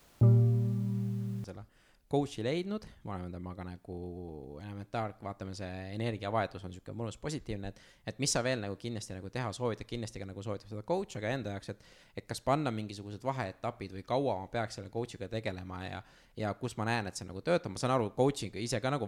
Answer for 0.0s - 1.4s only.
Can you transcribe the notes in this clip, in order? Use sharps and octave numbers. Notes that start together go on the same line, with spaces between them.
A#2 G3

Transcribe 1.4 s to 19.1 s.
selle coach'i leidnud, me oleme temaga nagu elementaar, vaatame, see energiavahetus on niisugune mõnus positiivne, et, et mis sa veel nagu kindlasti nagu teha soovitad, kindlasti ka nagu soovitab seda coach'i, aga enda jaoks, et, et kas panna mingisugused vaheetapid või kaua ma peaks selle coach'iga tegelema ja, ja kus ma näen, et see nagu töötab, ma saan aru, coaching ise ka nagu